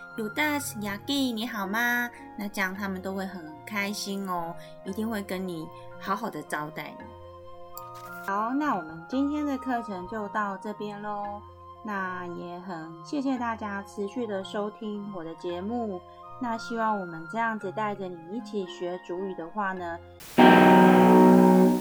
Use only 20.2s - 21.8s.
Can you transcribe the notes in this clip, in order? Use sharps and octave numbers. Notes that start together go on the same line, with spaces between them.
F#3 B3 D#4 G5